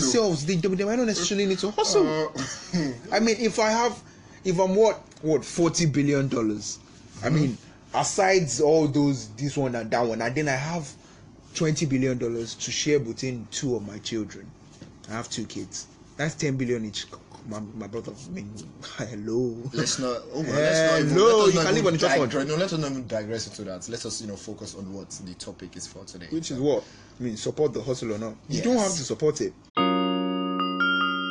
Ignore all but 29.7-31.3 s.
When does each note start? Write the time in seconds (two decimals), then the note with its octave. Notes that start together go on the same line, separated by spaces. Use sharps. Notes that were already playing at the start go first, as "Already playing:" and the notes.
29.77 F#3 C#4 F4 A#4 D#6
30.60 D#6
30.80 F6
31.01 D#6